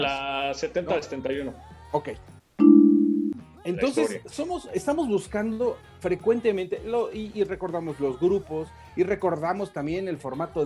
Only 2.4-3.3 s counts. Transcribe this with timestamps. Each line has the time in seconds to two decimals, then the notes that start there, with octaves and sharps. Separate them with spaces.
2.59 G#3 A3 D4 E4